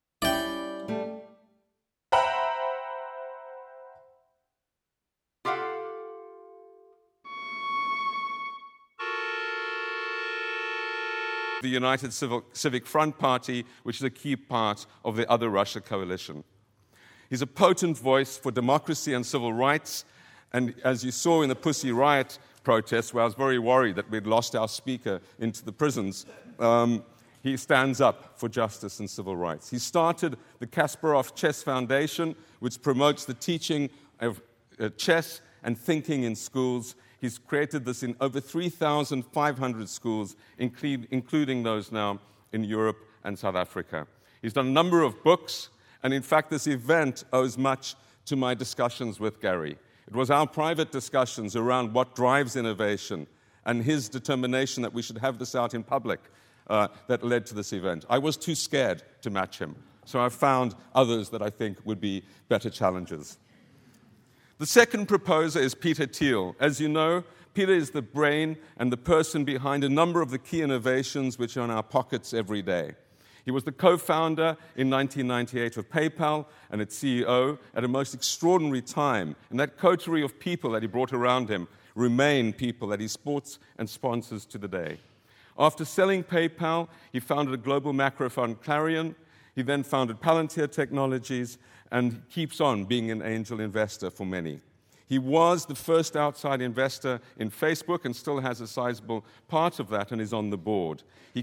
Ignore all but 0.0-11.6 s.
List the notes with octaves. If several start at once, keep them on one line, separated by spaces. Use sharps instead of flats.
G3 C#4 E4 D5 G5
G3 A3
C5 E5 F#5 G5 A#5 B5
F4 G4 A4 F5 F#5
C#6
F4 F#4 A4 A#4 A5 C#6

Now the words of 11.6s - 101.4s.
the United Civic Front Party, which is a key part of the Other Russia coalition. He's a potent voice for democracy and civil rights, and as you saw in the Pussy Riot protests where I was very worried that we'd lost our speaker into the prisons, um, he stands up for justice and civil rights. He started the Kasparov Chess Foundation, which promotes the teaching of uh, chess and thinking in schools. He's created this in over 3,500 schools, including those now in Europe and South Africa. He's done a number of books, and in fact, this event owes much to my discussions with Garry. It was our private discussions around what drives innovation and his determination that we should have this out in public uh, that led to this event. I was too scared to match him, so I found others that I think would be better challenges. The second proposer is Peter Thiel. As you know, Peter is the brain and the person behind a number of the key innovations which are in our pockets every day. He was the co founder in 1998 of PayPal and its CEO at a most extraordinary time. And that coterie of people that he brought around him remain people that he supports and sponsors to the day. After selling PayPal, he founded a global macro fund, Clarium. He then founded Palantir Technologies and keeps on being an angel investor for many. He was the first outside investor in Facebook and still has a sizable part of that and is on the board. He